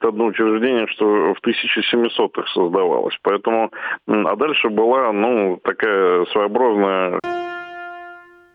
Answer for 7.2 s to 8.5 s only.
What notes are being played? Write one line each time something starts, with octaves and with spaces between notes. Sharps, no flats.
F4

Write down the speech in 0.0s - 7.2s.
одно учреждение, что в 1700-х создавалось. Поэтому, а дальше была, ну, такая своеобразная,